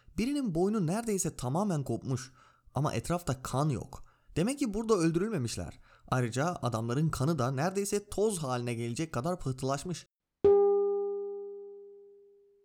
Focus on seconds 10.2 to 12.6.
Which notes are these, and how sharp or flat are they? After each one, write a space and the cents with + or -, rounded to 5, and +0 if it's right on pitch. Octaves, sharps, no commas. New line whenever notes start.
G4 +45